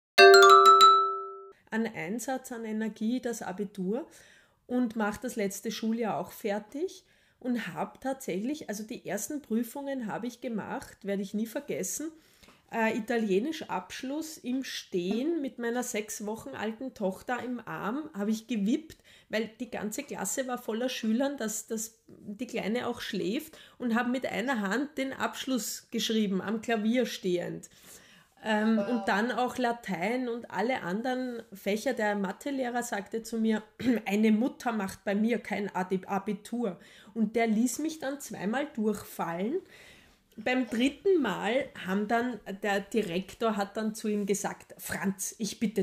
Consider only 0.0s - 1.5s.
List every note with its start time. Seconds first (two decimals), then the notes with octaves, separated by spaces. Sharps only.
0.18 G4 D5 F5 G6
0.34 F6
0.43 D6
0.50 E6
0.66 E6
0.81 E6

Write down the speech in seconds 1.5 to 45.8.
an Einsatz, an Energie, das Abitur und mache das letzte Schuljahr auch fertig und habe tatsächlich, also die ersten Prüfungen habe ich gemacht, werde ich nie vergessen. Äh, Italienisch Abschluss im Stehen mit meiner sechs Wochen alten Tochter im Arm habe ich gewippt, weil die ganze Klasse war voller Schülern, dass, dass die Kleine auch schläft und habe mit einer Hand den Abschluss geschrieben, am Klavier stehend. Ähm, wow. Und dann auch Latein und alle anderen Fächer. Der Mathelehrer sagte zu mir, eine Mutter macht bei mir kein Abitur. Und der ließ mich dann zweimal durchfallen. Beim dritten Mal haben dann, der Direktor hat dann zu ihm gesagt, Franz, ich bitte